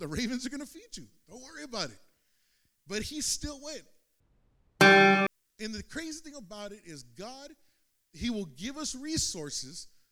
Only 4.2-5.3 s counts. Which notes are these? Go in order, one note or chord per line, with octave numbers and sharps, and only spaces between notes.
G3